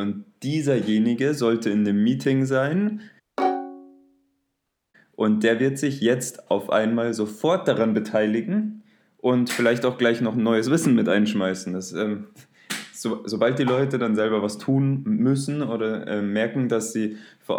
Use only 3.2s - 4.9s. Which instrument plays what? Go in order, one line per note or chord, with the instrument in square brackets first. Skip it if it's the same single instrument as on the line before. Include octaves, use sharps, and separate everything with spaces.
[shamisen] C#4 F#4 G5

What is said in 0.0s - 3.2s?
Und dieserjenige sollte in dem Meeting sein